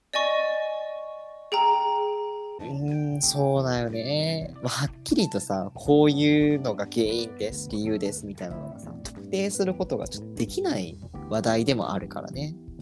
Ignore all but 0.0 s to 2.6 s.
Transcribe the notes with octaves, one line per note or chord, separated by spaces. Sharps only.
D5 D#5 G#5 C#6
G#4 G5 A#5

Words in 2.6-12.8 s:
ーん、そうだよね。まあはっきりとさ、こういうのが原因です、理由ですみたいなのがさ、特定することがちょっとできない話題でもあるからね。